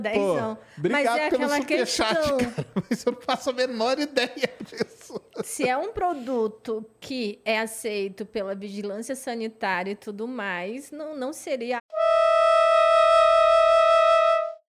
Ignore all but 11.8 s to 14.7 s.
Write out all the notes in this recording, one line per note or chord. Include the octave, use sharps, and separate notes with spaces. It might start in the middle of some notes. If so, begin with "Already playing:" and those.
D#5 E5